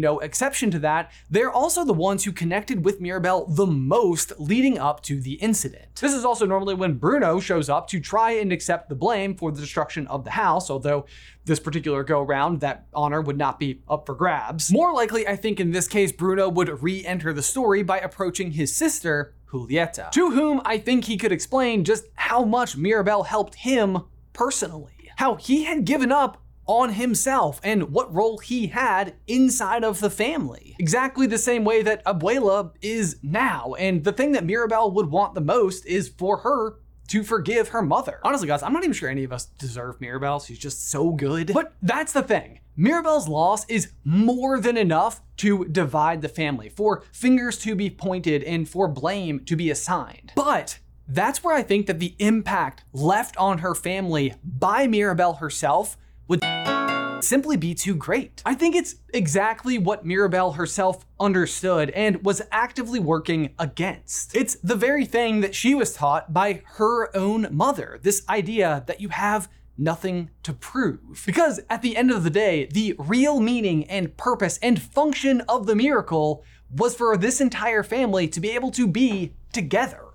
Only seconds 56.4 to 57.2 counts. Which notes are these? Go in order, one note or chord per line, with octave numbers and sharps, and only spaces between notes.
E3 F#5
A3 C#4
B2 F5